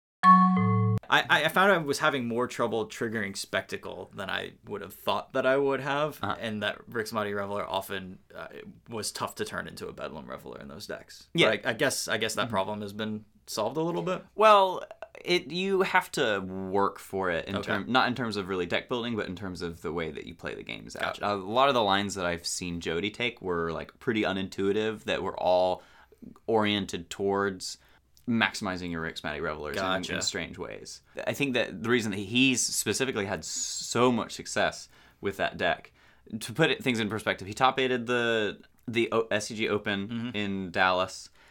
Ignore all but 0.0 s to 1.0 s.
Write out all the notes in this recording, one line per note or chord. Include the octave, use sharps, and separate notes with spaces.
F#3 C#6
A2